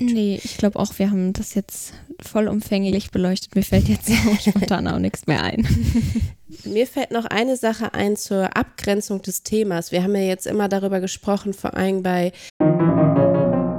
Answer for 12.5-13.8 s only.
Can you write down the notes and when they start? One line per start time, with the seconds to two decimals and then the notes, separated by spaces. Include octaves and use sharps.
12.60 D#3 F3 D#4
12.79 E3 E4
12.88 A1
12.97 D#3 D#4
13.16 C#3 F3 C#4
13.34 C#3 C#4
13.44 B1
13.53 C4